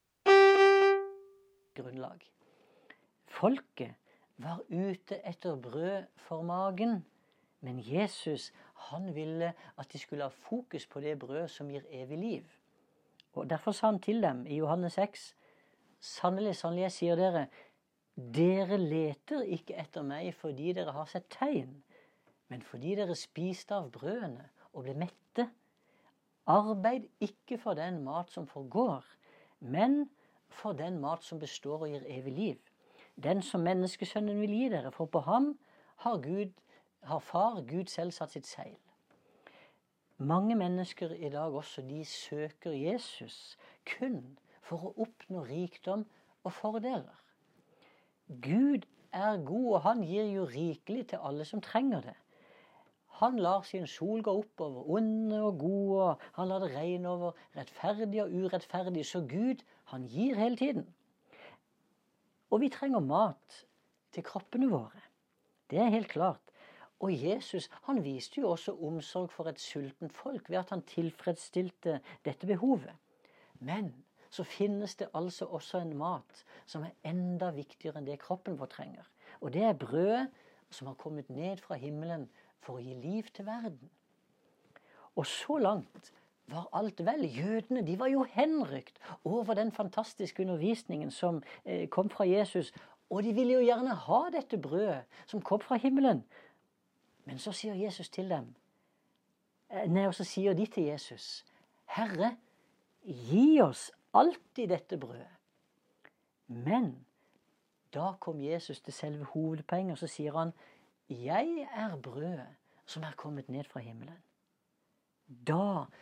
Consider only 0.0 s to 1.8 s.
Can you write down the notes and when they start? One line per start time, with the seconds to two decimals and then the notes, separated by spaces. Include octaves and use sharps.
0.27 G4
0.57 G4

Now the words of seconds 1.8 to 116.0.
grunnlag. Folket var ute etter brød for magen, men Jesus han ville at de skulle ha fokus på det brød som gir evig liv. Og Derfor sa han til dem i Johannes 6.: Sannelig, sannelig, jeg sier dere, dere leter ikke etter meg fordi dere har sett tegn, men fordi dere spiste av brødene og ble mette. Arbeid ikke for den mat som forgår, men for den mat som består og gir evig liv. Den som menneskesønnen vil gi dere, for på ham har Gud har far Gud selv satt sitt seil. Mange mennesker i dag også, de søker Jesus kun for å oppnå rikdom og fordeler. Gud er god, og han gir jo rikelig til alle som trenger det. Han lar sin sol gå opp over onde og gode, han lar det regne over rettferdige og urettferdige. Så Gud, han gir hele tiden. Og vi trenger mat til kroppene våre. Det er helt klart. Og Jesus han viste jo også omsorg for et sultent folk ved at han tilfredsstilte dette behovet. Men så finnes det altså også en mat som er enda viktigere enn det kroppen vår trenger. Og det er brødet som har kommet ned fra himmelen for å gi liv til verden. Og så langt var alt vel. Jødene de var jo henrykt over den fantastiske undervisningen som eh, kom fra Jesus. Og de ville jo gjerne ha dette brødet som kom fra himmelen. Men så sier Jesus til dem eh, Nei, og så sier de til Jesus, Herre, gi oss alltid dette brødet. Men da kom Jesus til selve hovedpoenget, og så sier han, Jeg er brødet som er kommet ned fra himmelen. Da